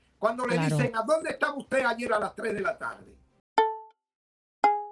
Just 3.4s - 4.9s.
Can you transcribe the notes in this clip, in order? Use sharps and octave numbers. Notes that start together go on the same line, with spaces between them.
A4
G#4